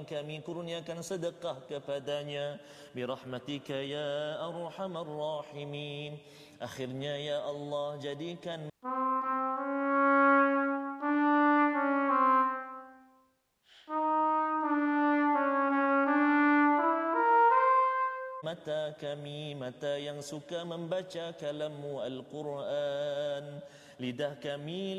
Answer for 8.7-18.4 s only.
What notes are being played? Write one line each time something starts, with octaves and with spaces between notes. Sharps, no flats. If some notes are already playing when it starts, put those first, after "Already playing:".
C4
C4
C#4
D4
C#4
C4
D#4
D4
C#4
C#4
D4
E4
A#4
C5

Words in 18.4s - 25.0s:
mata kami mata yang suka membaca kalammu Al-Quran. Lidah kami